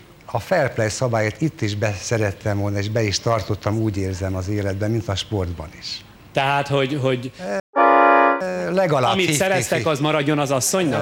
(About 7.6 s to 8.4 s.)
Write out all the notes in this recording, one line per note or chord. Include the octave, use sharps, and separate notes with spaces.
C#4 F4 G#4 A#4 B4 D5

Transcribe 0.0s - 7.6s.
A fair play szabályt itt is be szerettem volna, és be is tartottam, úgy érzem az életben, mint a sportban is. Tehát, hogy, hogy